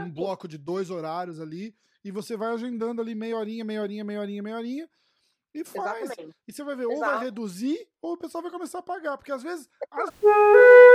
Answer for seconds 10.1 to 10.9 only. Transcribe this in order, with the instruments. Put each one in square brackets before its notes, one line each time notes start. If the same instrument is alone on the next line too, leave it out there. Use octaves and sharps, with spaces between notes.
[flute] G#4
B4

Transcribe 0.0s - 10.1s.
um bloco de dois horários ali, e você vai agendando ali meia horinha, meia horinha, meia horinha, meia horinha, e faz. Exatamente. E você vai ver, Exato. ou vai reduzir, ou o pessoal vai começar a pagar, porque às vezes, Exato.